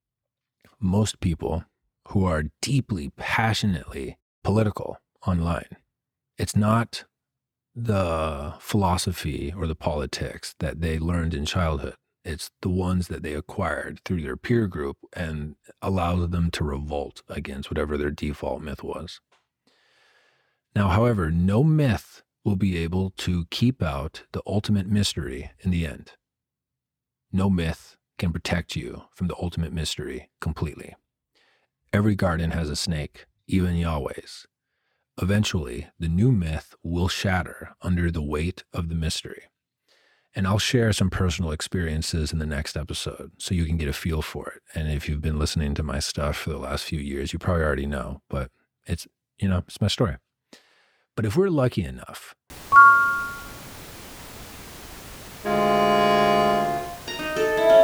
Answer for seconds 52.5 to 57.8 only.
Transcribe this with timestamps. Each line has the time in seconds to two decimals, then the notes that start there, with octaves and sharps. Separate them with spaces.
52.72 C#6 F6
55.45 D2 G#3 F4
57.08 A#5
57.19 D#4
57.36 A4
57.57 E4
57.70 C#4